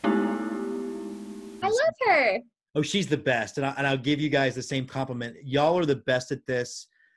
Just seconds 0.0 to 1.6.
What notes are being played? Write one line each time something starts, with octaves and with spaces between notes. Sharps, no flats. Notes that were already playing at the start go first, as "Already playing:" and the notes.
G#3 A3 B3 D#4 E4 G4